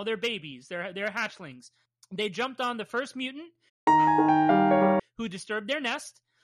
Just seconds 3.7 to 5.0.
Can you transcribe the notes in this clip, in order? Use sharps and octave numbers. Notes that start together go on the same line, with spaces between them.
D#3 A#5
G#5
D#3
G5
G3 F5
C#5
G3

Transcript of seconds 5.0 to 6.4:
who disturbed their nest.